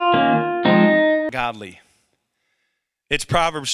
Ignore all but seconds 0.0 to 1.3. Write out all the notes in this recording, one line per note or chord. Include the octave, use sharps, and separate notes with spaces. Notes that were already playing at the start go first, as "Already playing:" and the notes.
Already playing: F4
D#3 A#3 C#4
F3 G#3 C4 D#4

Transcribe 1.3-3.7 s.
godly. It's Proverbs